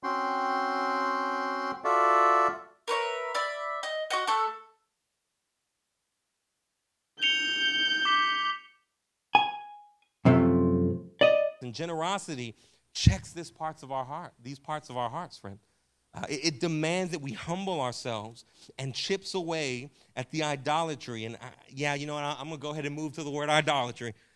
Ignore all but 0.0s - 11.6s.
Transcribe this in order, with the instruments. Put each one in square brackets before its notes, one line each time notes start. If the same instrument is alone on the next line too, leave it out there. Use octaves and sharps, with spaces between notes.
[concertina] C4 C#4 F#4 G5 C6
F4 F#4 A4 D5 E5
[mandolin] A#4 B4 C#5 E5
D5 E5 B5
D#5
F#4 D#5 F#5
A3 A4 C#6 F#6
[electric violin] G6 [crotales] C#7 F7 G7
[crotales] D6 B6
[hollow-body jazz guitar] G#5
F#2 C3 F3 A3
D5 D#5